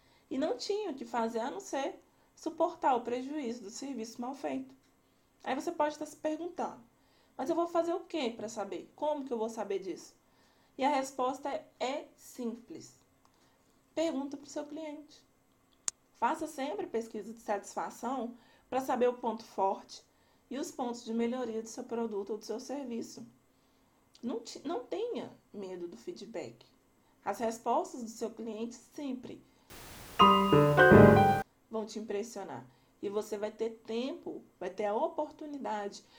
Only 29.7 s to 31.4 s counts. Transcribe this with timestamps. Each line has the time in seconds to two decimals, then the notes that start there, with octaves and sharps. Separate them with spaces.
30.19 G3 B5 C6 D#6 F7
30.52 D3
30.77 F#4 C5 F#6 G6
30.91 G#1 A2 D3 G3 G#3
31.16 G5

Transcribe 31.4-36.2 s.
vão te impressionar e você vai ter tempo, vai ter a oportunidade